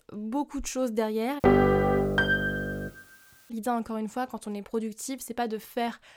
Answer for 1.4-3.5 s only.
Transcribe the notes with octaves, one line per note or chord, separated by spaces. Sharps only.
G1 B3 G4
G6